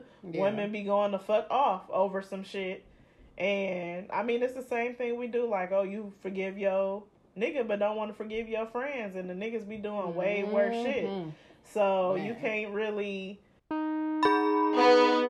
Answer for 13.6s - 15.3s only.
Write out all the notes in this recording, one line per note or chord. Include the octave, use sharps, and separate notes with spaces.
D#4
G#4 B5
B3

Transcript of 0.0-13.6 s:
women be going to fuck off over some shit. And I mean, it's the same thing we do. Like, oh, you forgive your nigga, but don't want to forgive your friends, and the niggas be doing way worse shit. Mhm. So you can't really